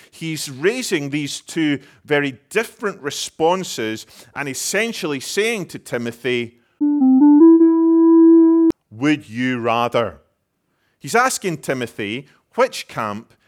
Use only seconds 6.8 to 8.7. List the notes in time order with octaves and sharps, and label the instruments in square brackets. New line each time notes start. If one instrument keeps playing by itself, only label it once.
[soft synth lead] D4
C4
D4
E4
E4